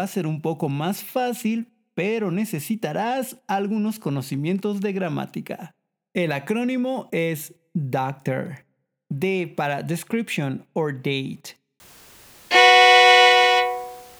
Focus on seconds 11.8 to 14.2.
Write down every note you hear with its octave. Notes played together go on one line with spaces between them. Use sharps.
F#4 B4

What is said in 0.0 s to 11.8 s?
hacer un poco más fácil, pero necesitarás algunos conocimientos de gramática. El acrónimo es Doctor. D para description or date.